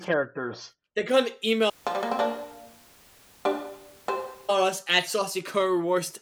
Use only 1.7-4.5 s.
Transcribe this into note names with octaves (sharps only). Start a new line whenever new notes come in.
F3
G3
A#3
C4
A#3 D4
D4 G4
G4 C5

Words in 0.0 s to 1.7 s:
characters." they're gonna email